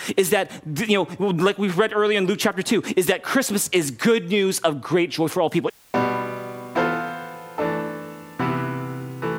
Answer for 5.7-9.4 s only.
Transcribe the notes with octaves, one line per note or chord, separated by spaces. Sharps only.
B2 G3 B3
E3 B3 F4 A4 C5
E3 A3 D4 A4
C3 E3 B3 E4
E3 A3